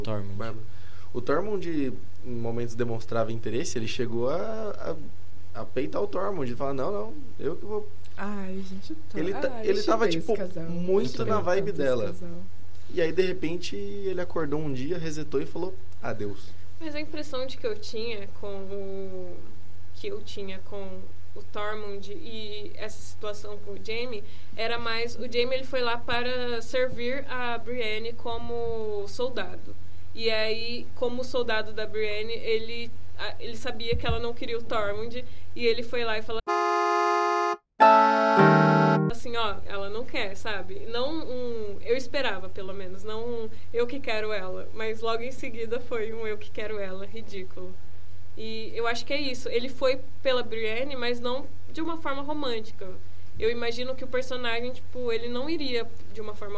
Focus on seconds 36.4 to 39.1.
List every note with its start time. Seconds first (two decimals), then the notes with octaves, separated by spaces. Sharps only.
36.48 F4 G#4
37.80 A3 C#4 E5 A5
38.36 D#3 G3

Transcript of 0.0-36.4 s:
o Tormund. Bárbaro. O Tormund em momentos demonstrava interesse, ele chegou a, a, a peitar o Tormund e falar, não, não, eu que vou Ai, gente, tô... Ele Ai, ele tava, tipo, muito na vibe dela. casal. E aí, de repente, ele acordou um dia, resetou e falou adeus. Mas a impressão de que eu tinha com o. que eu tinha com o Tormund e essa situação com o Jaime era mais o Jaime ele foi lá para servir a Brienne como soldado. E aí, como soldado da Brienne, ele ele sabia que ela não queria o Tormund e ele foi lá e falou